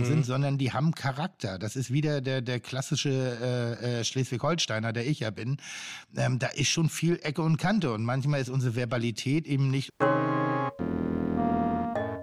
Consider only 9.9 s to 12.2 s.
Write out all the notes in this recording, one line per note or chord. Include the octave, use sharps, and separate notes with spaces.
C3 D#3 C#4 G#4 A#4 C#5 C6
E1 F2
A#3
F#2 A2 D#5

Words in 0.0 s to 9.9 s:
sind, sondern die haben Charakter. Das ist wieder der, der klassische äh, äh, Schleswig-Holsteiner, der ich ja bin. Ähm, da ist schon viel Ecke und Kante und manchmal ist unsere Verbalität eben nicht